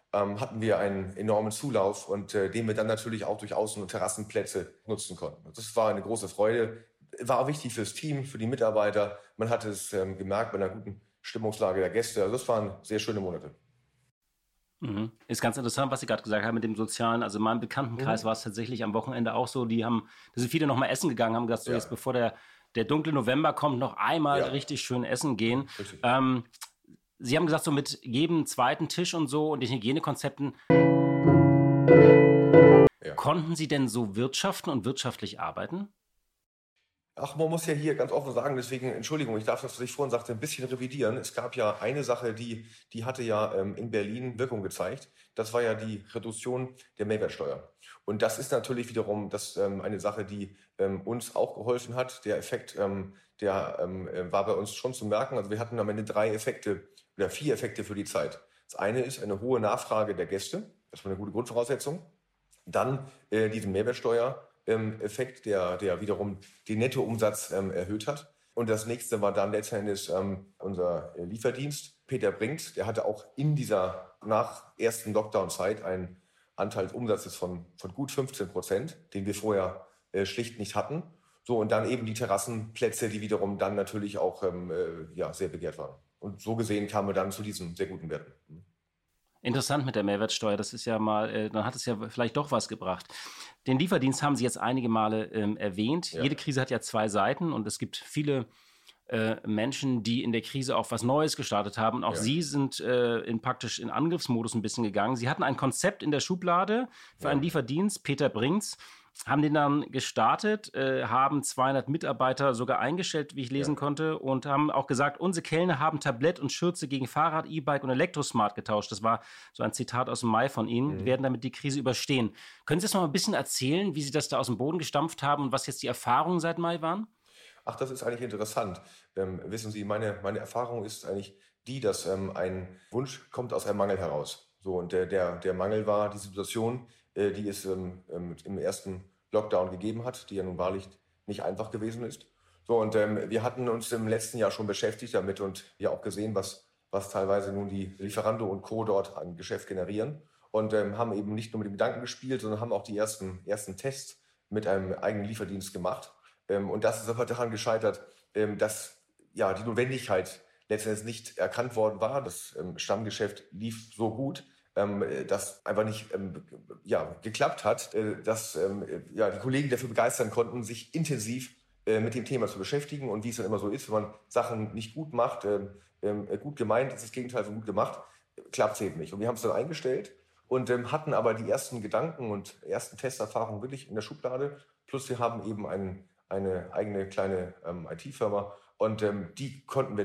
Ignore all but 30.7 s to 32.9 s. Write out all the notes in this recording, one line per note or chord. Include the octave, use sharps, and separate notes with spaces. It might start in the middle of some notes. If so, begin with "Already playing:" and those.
Already playing: C#3 E3 B4
C#3 E3
C#3 E3 B4
A4
B4
C#3 E3 B4
A4
G4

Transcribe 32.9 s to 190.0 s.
ja. konnten Sie denn so wirtschaften und wirtschaftlich arbeiten? Ach, man muss ja hier ganz offen sagen, deswegen, Entschuldigung, ich darf das, was ich vorhin sagte, ein bisschen revidieren. Es gab ja eine Sache, die, die hatte ja ähm, in Berlin Wirkung gezeigt. Das war ja die Reduktion der Mehrwertsteuer. Und das ist natürlich wiederum das, ähm, eine Sache, die ähm, uns auch geholfen hat. Der Effekt, ähm, der ähm, äh, war bei uns schon zu merken. Also wir hatten am Ende drei Effekte oder vier Effekte für die Zeit. Das eine ist eine hohe Nachfrage der Gäste. Das war eine gute Grundvoraussetzung. Dann äh, diesen Mehrwertsteuer-Effekt, der, der wiederum den Nettoumsatz ähm, erhöht hat. Und das nächste war dann letztendlich ähm, unser Lieferdienst. Peter Brinks, der hatte auch in dieser nach ersten Lockdown-Zeit einen Anteil des Umsatzes von, von gut 15 Prozent, den wir vorher äh, schlicht nicht hatten. So, und dann eben die Terrassenplätze, die wiederum dann natürlich auch ähm, äh, ja, sehr begehrt waren. Und so gesehen kamen wir dann zu diesen sehr guten Werten. Interessant mit der Mehrwertsteuer. Das ist ja mal, äh, dann hat es ja vielleicht doch was gebracht. Den Lieferdienst haben Sie jetzt einige Male ähm, erwähnt. Ja. Jede Krise hat ja zwei Seiten und es gibt viele äh, Menschen, die in der Krise auch was Neues gestartet haben. Auch ja. Sie sind äh, in praktisch in Angriffsmodus ein bisschen gegangen. Sie hatten ein Konzept in der Schublade für ja. einen Lieferdienst, Peter Brinks haben den dann gestartet, äh, haben 200 Mitarbeiter sogar eingestellt, wie ich lesen ja. konnte, und haben auch gesagt, unsere Kellner haben Tablett und Schürze gegen Fahrrad, E-Bike und Elektrosmart getauscht. Das war so ein Zitat aus dem Mai von Ihnen. Mhm. Die werden damit die Krise überstehen. Können Sie das noch mal ein bisschen erzählen, wie Sie das da aus dem Boden gestampft haben und was jetzt die Erfahrungen seit Mai waren? Ach, das ist eigentlich interessant. Ähm, wissen Sie, meine, meine Erfahrung ist eigentlich die, dass ähm, ein Wunsch kommt aus einem Mangel heraus. So, und der, der, der Mangel war die Situation, äh, die es ähm, ähm, im ersten Lockdown gegeben hat, die ja nun wahrlich nicht einfach gewesen ist. So, und ähm, wir hatten uns im letzten Jahr schon beschäftigt damit und ja auch gesehen, was, was teilweise nun die Lieferando und Co. dort an Geschäft generieren. Und ähm, haben eben nicht nur mit dem Gedanken gespielt, sondern haben auch die ersten, ersten Tests mit einem eigenen Lieferdienst gemacht. Ähm, und das ist aber daran gescheitert, ähm, dass ja die Notwendigkeit letztendlich nicht erkannt worden war. Das ähm, Stammgeschäft lief so gut, ähm, das einfach nicht ähm, ja, geklappt hat, äh, dass ähm, ja, die Kollegen dafür begeistern konnten, sich intensiv äh, mit dem Thema zu beschäftigen und wie es dann immer so ist, wenn man Sachen nicht gut macht, äh, äh, gut gemeint ist das Gegenteil von gut gemacht, klappt es eben nicht. Und wir haben es dann eingestellt und hatten aber die ersten Gedanken und ersten Testerfahrungen wirklich in der Schublade. Plus wir haben eben einen, eine eigene kleine ähm, IT-Firma und ähm, die konnten wir